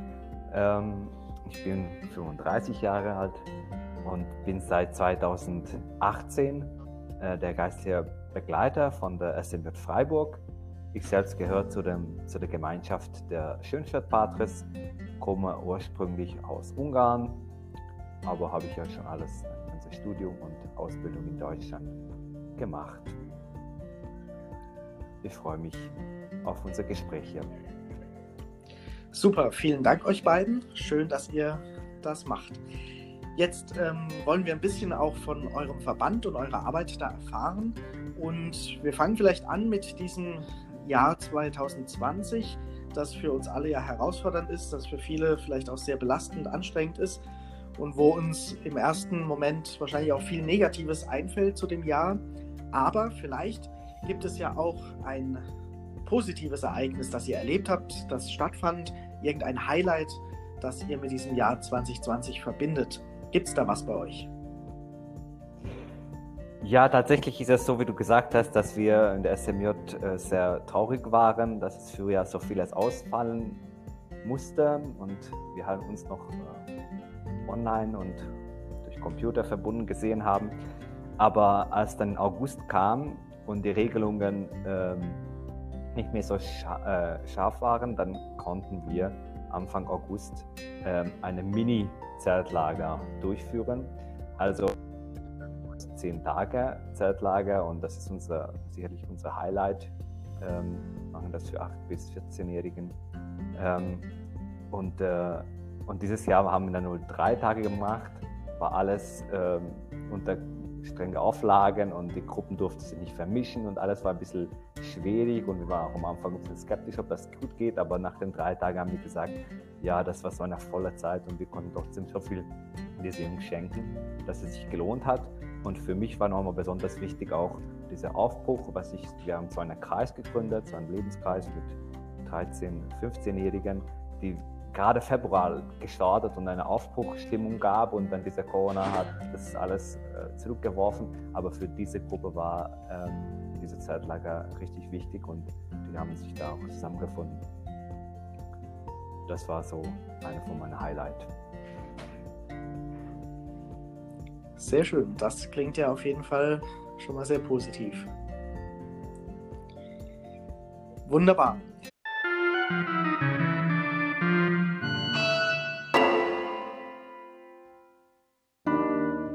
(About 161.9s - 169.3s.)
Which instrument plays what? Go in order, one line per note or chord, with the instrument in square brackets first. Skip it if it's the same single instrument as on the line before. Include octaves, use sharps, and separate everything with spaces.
[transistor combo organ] A5
F4
F#5
F3
E4
D#4
C#3
E3
D4
F3
[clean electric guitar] G2 A#2 D3 [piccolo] F#6
[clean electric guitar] D2 [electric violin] E5
[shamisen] A3 C#5 [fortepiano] C4 F4 B5 [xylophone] A4 B6 F7
[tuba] D#2 [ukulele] D4 [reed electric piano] D#4 B5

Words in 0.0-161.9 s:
Ähm, ich bin 35 Jahre alt und bin seit 2018 äh, der geistliche Begleiter von der SMJ Freiburg. Ich selbst gehöre zu, dem, zu der Gemeinschaft der Schönstadt Patres komme ursprünglich aus Ungarn, aber habe ich ja schon alles, unser Studium und Ausbildung in Deutschland gemacht. Ich freue mich auf unser Gespräch hier. Super, vielen Dank euch beiden. Schön, dass ihr das macht. Jetzt ähm, wollen wir ein bisschen auch von eurem Verband und eurer Arbeit da erfahren. Und wir fangen vielleicht an mit diesem Jahr 2020 das für uns alle ja herausfordernd ist, das für viele vielleicht auch sehr belastend, anstrengend ist und wo uns im ersten Moment wahrscheinlich auch viel Negatives einfällt zu dem Jahr. Aber vielleicht gibt es ja auch ein positives Ereignis, das ihr erlebt habt, das stattfand, irgendein Highlight, das ihr mit diesem Jahr 2020 verbindet. Gibt es da was bei euch? Ja, tatsächlich ist es so, wie du gesagt hast, dass wir in der SMJ äh, sehr traurig waren, dass es früher so vieles ausfallen musste und wir halt uns noch äh, online und durch Computer verbunden gesehen haben. Aber als dann August kam und die Regelungen ähm, nicht mehr so äh, scharf waren, dann konnten wir Anfang August ähm, eine Mini-Zeltlager durchführen. Also zehn Tage Zeltlager und das ist unser, sicherlich unser Highlight. Ähm, machen das für 8- bis 14-Jährigen. Ähm, und, äh, und dieses Jahr haben wir dann nur drei Tage gemacht, war alles ähm, unter strenge Auflagen und die Gruppen durften sich nicht vermischen und alles war ein bisschen schwierig und wir waren auch am Anfang ein bisschen skeptisch, ob das gut geht, aber nach den drei Tagen haben wir gesagt, ja, das war so eine volle Zeit und wir konnten trotzdem so viel in diese Jungs schenken, dass es sich gelohnt hat. Und für mich war nochmal besonders wichtig auch dieser Aufbruch, was ich, wir haben so einen Kreis gegründet, so einen Lebenskreis mit 13-, 15-Jährigen, die gerade Februar gestartet und eine Aufbruchstimmung gab und dann dieser Corona hat das alles äh, zurückgeworfen. Aber für diese Gruppe war ähm, diese Zeitlager richtig wichtig und die haben sich da auch zusammengefunden. Das war so eine von meinen Highlights. Sehr schön. Das klingt ja auf jeden Fall schon mal sehr positiv. Wunderbar.